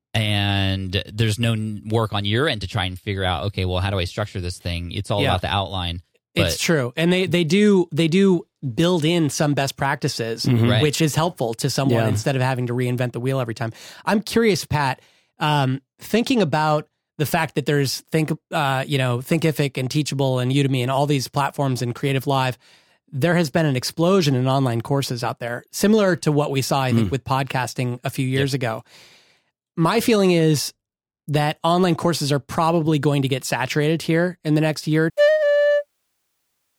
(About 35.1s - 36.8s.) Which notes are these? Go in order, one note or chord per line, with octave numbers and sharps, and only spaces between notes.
D5
D#5
D#5
D5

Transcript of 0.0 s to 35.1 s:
And there's no work on your end to try and figure out, okay, well, how do I structure this thing? It's all Yeah. about the outline. But it's true, and they they do they do build in some best practices, Right. which is helpful to someone Yeah. instead of having to reinvent the wheel every time. I'm curious, Pat, um, thinking about the fact that there's think uh, you know Thinkific and Teachable and Udemy and all these platforms and Creative Live. There has been an explosion in online courses out there, similar to what we saw, I think, with podcasting a few years ago. My feeling is that online courses are probably going to get saturated here in the next year or